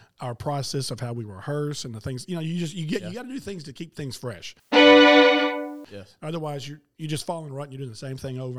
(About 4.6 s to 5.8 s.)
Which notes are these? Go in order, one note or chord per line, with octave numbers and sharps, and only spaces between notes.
D4 B4 F#5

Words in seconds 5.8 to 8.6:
Yes. Otherwise, you you just fall in a rut and you're doing the same thing over